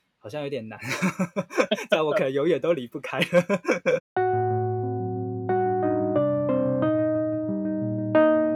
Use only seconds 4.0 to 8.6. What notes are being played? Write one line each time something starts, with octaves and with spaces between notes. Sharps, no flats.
A2 F#4 F#5
A2
A2
A2
C4
F#3
C4
A2
G3 F#4 F#5
D4
D4 D#4 D#5
G3
C3 D4 D5
C3
G3 C4 C5
C3
A#2 D#4 D#5
D#4
D#4
D#4
G3
D#4
A#2
D#4
A#3 D#4 D#5